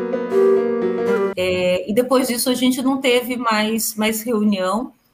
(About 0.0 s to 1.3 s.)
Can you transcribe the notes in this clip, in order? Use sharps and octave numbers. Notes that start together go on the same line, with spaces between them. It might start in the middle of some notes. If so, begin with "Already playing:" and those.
Already playing: F#3 A#3 B3
B3
A#3 G4
A#3
F#3
A#3
G3 A#4
G4